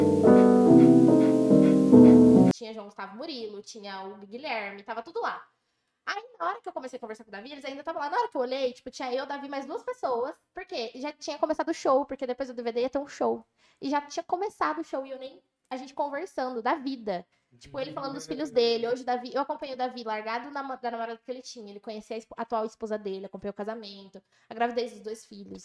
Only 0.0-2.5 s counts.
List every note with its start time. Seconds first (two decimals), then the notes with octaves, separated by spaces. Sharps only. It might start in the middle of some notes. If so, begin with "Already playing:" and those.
Already playing: G2 D#3 A3
0.23 G3 B3 F#4 A4 D#5
0.66 C3 E3 B3 E4 G4
1.08 A3 C4 D#4
1.50 D#3 G3 C4
1.92 E2 B2 A3 D#4
2.34 C3 F#3